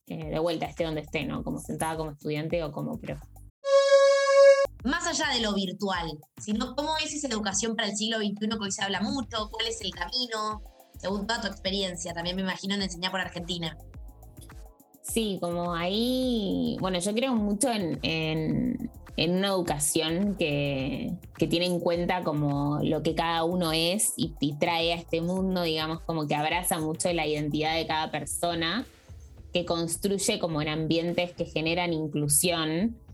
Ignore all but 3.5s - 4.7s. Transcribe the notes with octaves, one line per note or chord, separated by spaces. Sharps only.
C#5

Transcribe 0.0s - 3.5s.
eh, de vuelta esté donde esté, ¿no? Como sentada como estudiante o como profe